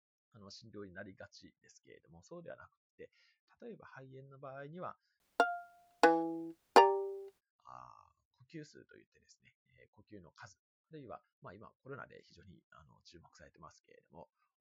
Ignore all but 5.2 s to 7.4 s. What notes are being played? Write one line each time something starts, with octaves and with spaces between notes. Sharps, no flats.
F5
E3
G4 D5 A#5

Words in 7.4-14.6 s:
あ呼吸数といってですね、え呼吸の数、あるいは、まあ今コロナで非常にあの注目されてますけれども、